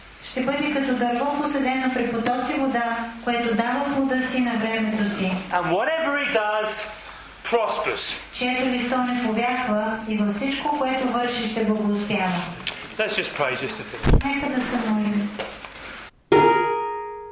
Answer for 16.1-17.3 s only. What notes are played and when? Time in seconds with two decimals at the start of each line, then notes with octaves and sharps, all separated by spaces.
16.32 G#4 A#4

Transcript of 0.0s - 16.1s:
Ще бъде като дърво посадено при потоци вода, което дава плода си на времето си, and whatever he does prospers. чието листо не повяхва и във всичко, което върши, ще благоуспява. Let's just pray just a bit. Нека да се молим.